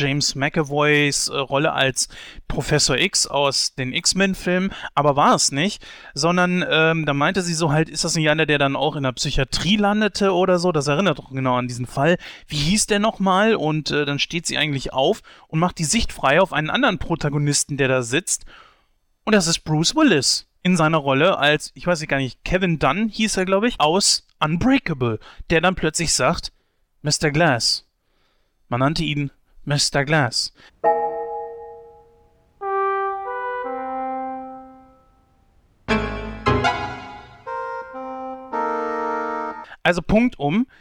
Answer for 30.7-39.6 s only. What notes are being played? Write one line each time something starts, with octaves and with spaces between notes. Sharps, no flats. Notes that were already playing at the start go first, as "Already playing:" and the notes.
A#4 E5 G5 G#5
G4
B4
C4
G#1 G#3 A3 G#6 D7 E7
C2 G2 B2 G#4 C6 E6
F5 F#5 G#5 B5
A#4 C5
C4
A#3 D#4 A4 A#4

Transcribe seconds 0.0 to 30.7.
James McAvoys äh, Rolle als Professor X aus den X-Men-Filmen, aber war es nicht, sondern ähm, da meinte sie so halt, ist das nicht einer, der dann auch in der Psychiatrie landete oder so? Das erinnert doch genau an diesen Fall. Wie hieß der nochmal? Und äh, dann steht sie eigentlich auf und macht die Sicht frei auf einen anderen Protagonisten, der da sitzt und das ist Bruce Willis in seiner Rolle als, ich weiß gar nicht, Kevin Dunn hieß er, glaube ich, aus Unbreakable, der dann plötzlich sagt, Mr. Glass. Man nannte ihn Mr. Glass.